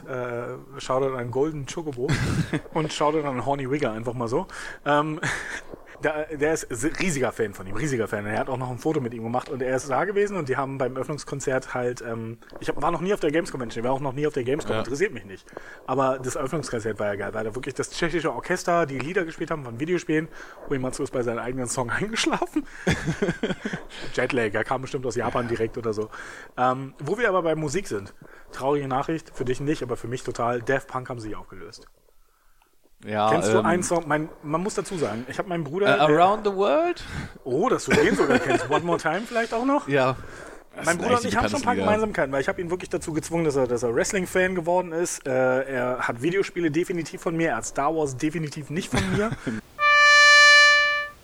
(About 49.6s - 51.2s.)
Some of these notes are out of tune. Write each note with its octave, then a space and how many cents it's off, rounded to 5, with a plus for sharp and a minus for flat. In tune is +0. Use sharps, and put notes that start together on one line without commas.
D5 -5